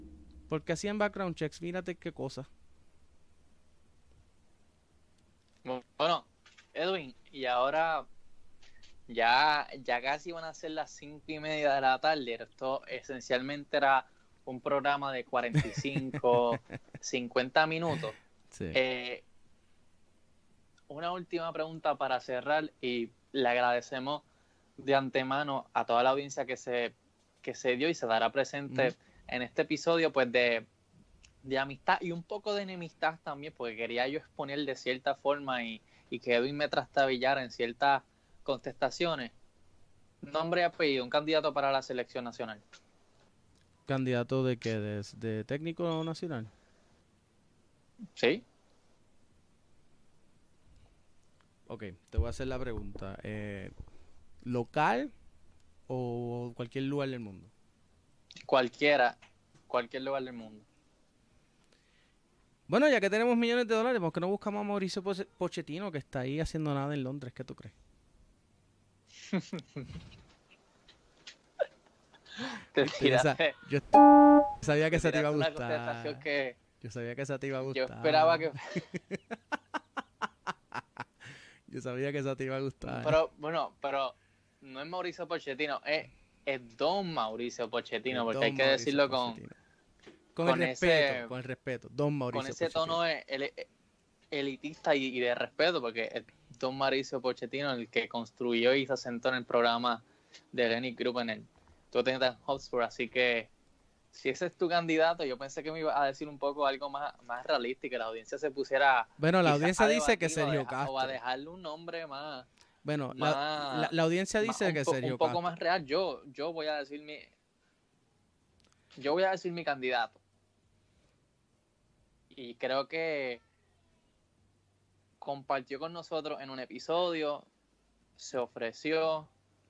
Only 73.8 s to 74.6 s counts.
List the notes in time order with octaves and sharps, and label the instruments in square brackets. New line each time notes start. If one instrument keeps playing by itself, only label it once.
[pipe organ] D4 [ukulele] G#5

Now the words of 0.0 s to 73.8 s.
porque hacían background checks. Mírate qué cosa. Bueno, Edwin, y ahora ya, ya casi van a ser las cinco y media de la tarde. Esto esencialmente era un programa de 45, 50 minutos. Eh, una última pregunta para cerrar y le agradecemos de antemano a toda la audiencia que se, que se dio y se dará presente en este episodio, pues de, de, amistad y un poco de enemistad también, porque quería yo exponer de cierta forma y, y que Edwin me trastabillara en ciertas contestaciones. Nombre y apellido, un candidato para la selección nacional. ¿Candidato de qué? ¿De, técnico nacional? Sí. Ok, te voy a hacer la pregunta. Eh, ¿Local o cualquier lugar del mundo? Cualquiera, cualquier lugar del mundo. Bueno, ya que tenemos millones de dólares, ¿por qué no buscamos a Mauricio Pochettino que está ahí haciendo nada en Londres? ¿Qué tú crees? Yo,